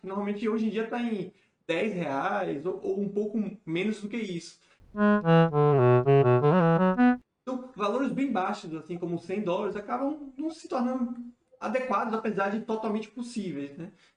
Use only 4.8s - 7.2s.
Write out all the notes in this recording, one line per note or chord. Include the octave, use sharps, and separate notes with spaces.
G#3
E3
D3
C#3
B2
C#3
B2
D3
F#3
E3
F#3
B3